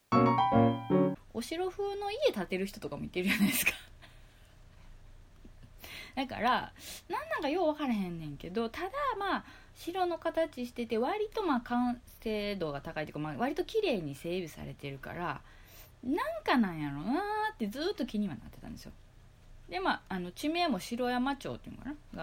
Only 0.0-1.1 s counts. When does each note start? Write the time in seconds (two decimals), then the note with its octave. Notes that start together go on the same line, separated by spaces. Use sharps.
0.12 B2 A#3 C#4 C#6 E6
0.26 A#5 C#6
0.38 G5 B5
0.52 A#2 A#3 C#4
0.90 D3 F#3 C#4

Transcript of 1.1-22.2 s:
お城風の家建てる人とかもいてるじゃないですか。だからなんなんかよう分からへんねんけどただまあ城の形してて割とまあ完成度が高いというか、まあ、割と綺麗に整備されてるからなんかなんやろなーってずっと気にはなってたんですよ。でまああの地名も城山町っていうのかな？